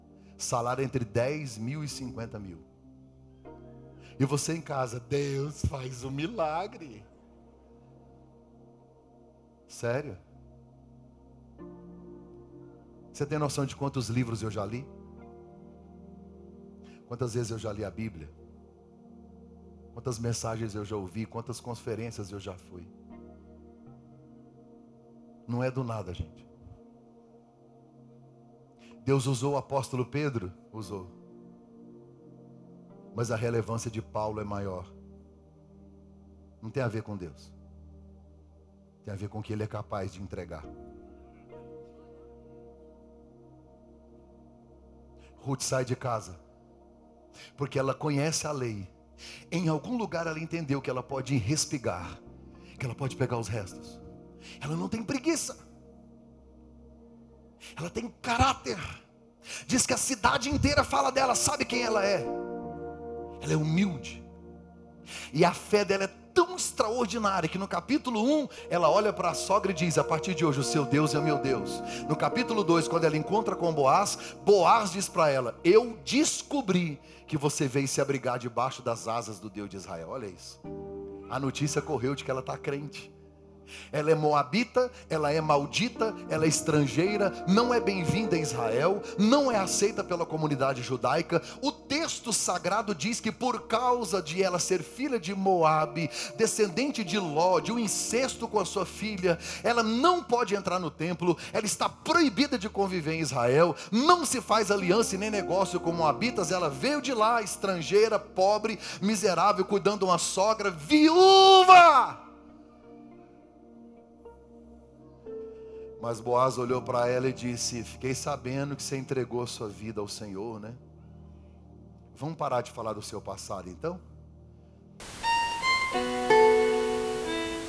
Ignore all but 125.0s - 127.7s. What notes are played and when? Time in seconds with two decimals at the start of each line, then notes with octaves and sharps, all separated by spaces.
125.23 A#5
125.63 C6
125.93 B3 F#4
126.30 A4
127.26 E4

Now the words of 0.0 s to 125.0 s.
Salário entre 10 mil e 50 mil. E você em casa, Deus faz um milagre. Sério? Você tem noção de quantos livros eu já li? Quantas vezes eu já li a Bíblia? Quantas mensagens eu já ouvi? Quantas conferências eu já fui? Não é do nada, gente. Deus usou o apóstolo Pedro? Usou. Mas a relevância de Paulo é maior. Não tem a ver com Deus. Tem a ver com o que ele é capaz de entregar. Ruth sai de casa, porque ela conhece a lei. Em algum lugar ela entendeu que ela pode respigar, que ela pode pegar os restos. Ela não tem preguiça, ela tem caráter. Diz que a cidade inteira fala dela, sabe quem ela é? Ela é humilde, e a fé dela é tão extraordinária que no capítulo 1 ela olha para a sogra e diz: A partir de hoje o seu Deus é meu Deus. No capítulo 2, quando ela encontra com Boaz, Boaz diz para ela: Eu descobri que você veio se abrigar debaixo das asas do Deus de Israel. Olha isso. A notícia correu de que ela está crente. Ela é moabita, ela é maldita, ela é estrangeira, não é bem-vinda em Israel, não é aceita pela comunidade judaica. O texto sagrado diz que por causa de ela ser filha de Moabe, descendente de Ló, de um incesto com a sua filha, ela não pode entrar no templo, ela está proibida de conviver em Israel, não se faz aliança e nem negócio com moabitas, ela veio de lá, estrangeira, pobre, miserável, cuidando de uma sogra viúva. Mas Boaz olhou para ela e disse: Fiquei sabendo que você entregou sua vida ao Senhor, né? Vamos parar de falar do seu passado então?